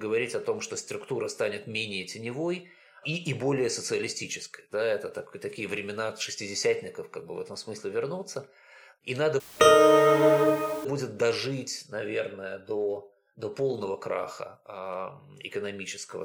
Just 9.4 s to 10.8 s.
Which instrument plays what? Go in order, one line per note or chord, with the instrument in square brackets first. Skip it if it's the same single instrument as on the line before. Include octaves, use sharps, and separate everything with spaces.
[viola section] D3 D#4 [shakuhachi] A4 [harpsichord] A#4 [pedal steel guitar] D#5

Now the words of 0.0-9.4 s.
говорить о том, что структура станет менее теневой, и, и более социалистической. Да, это так, такие времена шестидесятников как бы в этом смысле вернуться. И надо